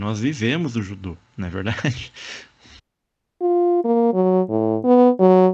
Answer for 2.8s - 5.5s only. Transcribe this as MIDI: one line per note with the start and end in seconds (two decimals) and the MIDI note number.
3.41 3.81 65
3.85 4.09 58
4.13 4.41 54
4.49 4.77 45
4.84 5.09 59
5.20 5.48 54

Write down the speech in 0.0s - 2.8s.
Nós vivemos o judô, não é verdade?